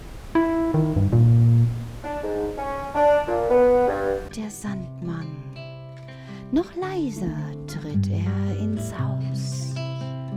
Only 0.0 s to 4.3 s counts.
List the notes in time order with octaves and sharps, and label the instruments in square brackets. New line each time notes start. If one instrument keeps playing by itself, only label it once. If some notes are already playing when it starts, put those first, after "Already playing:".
[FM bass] E4
D#3
G2
A#2
[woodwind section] D4
G#2
C#4
D4
A#2
B3
G2